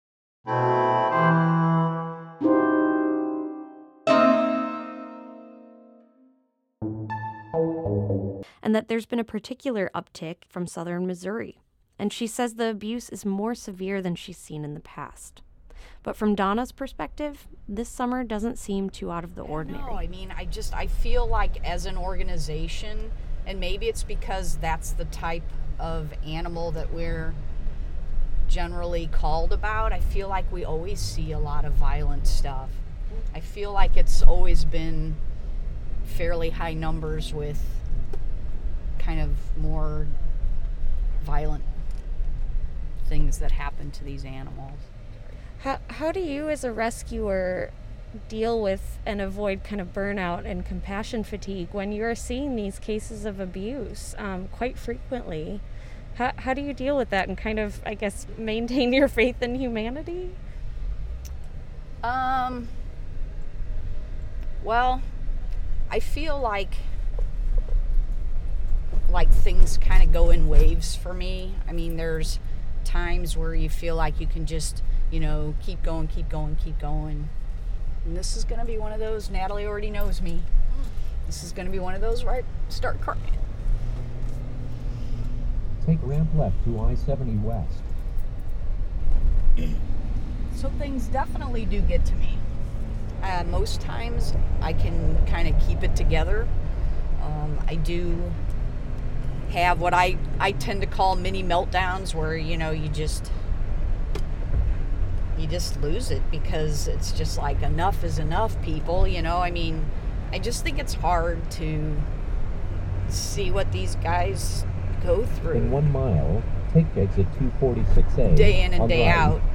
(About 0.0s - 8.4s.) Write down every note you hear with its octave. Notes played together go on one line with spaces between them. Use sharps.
B2 A3 C4 E4
E3 E4 G4 C5
E4
C#4 D#4 E4 F#4 G4 C5
A#3 C4 D#4 E5
A2
A5
E3
G#2
G2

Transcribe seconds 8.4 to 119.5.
and that there's been a particular uptick from southern Missouri. And she says the abuse is more severe than she's seen in the past. But from Donna's perspective, this summer doesn't seem too out of the ordinary. No, I mean, I just I feel like as an organization, and maybe it's because that's the type of animal that we're generally called about. I feel like we always see a lot of violent stuff. I feel like it's always been fairly high numbers with kind of more violent things that happen to these animals. How, how do you, as a rescuer, deal with and avoid kind of burnout and compassion fatigue when you're seeing these cases of abuse um, quite frequently? How, how do you deal with that and kind of, I guess, maintain your faith in humanity? Um, well, I feel like like things kind of go in waves for me. I mean, there's times where you feel like you can just, you know, keep going, keep going, keep going. And this is going to be one of those. Natalie already knows me. This is going to be one of those where I start crying. Take ramp left to I-70 West. So things definitely do get to me. Uh, most times I can kind of keep it together. Um, I do have what I, I tend to call mini meltdowns where, you know, you just you just lose it because it's just like enough is enough people, you know? I mean, I just think it's hard to see what these guys go through. In one mile, take exit 246A. Day in and day right out.